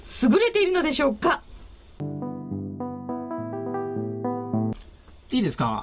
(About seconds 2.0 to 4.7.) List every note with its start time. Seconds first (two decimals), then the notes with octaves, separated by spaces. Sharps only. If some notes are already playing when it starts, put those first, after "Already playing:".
Already playing: G2 D3 G3 E4
2.22 B3
2.51 G2
2.80 B3
3.09 B3 E4
3.31 E4
3.38 A2
3.53 G4
3.66 B3
3.74 G4
3.96 A2
4.24 B3
4.54 A2